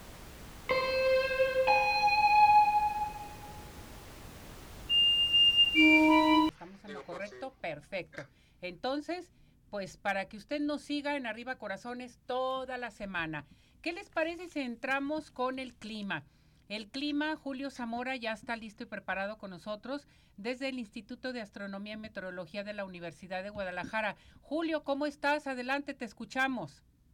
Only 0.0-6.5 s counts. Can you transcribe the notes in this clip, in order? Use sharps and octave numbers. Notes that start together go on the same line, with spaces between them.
C5
G#5
F7
D#4 D7
B5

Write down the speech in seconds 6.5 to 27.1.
¿Estamos en lo correcto? Perfecto. Entonces, pues para que usted nos siga en Arriba Corazones toda la semana. ¿Qué les parece si entramos con el clima? El clima, Julio Zamora ya está listo y preparado con nosotros desde el Instituto de Astronomía y Meteorología de la Universidad de Guadalajara. Julio, ¿cómo estás? Adelante, te escuchamos.